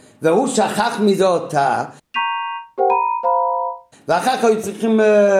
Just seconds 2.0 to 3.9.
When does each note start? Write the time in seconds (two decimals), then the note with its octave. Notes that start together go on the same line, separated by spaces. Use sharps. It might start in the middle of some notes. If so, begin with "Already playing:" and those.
2.14 A#5 C#6 G6 B6 D#7 F7
2.78 G4 A#4 C5 F#5 G5
2.90 A#5 B5 D#7
3.23 C5 F5 A#5 B5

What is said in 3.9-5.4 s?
ואחר כך היו צריכים uh,